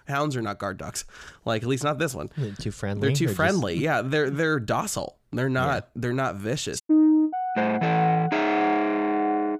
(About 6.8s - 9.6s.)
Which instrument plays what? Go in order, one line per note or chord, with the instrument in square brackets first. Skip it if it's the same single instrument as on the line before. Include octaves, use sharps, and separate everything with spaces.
[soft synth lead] D#4
F#5
[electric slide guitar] A2 C5 [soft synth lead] F#5
[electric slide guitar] E3 A4
D#4 G#4 E5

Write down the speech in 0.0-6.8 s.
Hounds are not guard dogs. Like at least not this one. They're too friendly. They're too just friendly. Yeah, they're they're docile. They're not they're not vicious.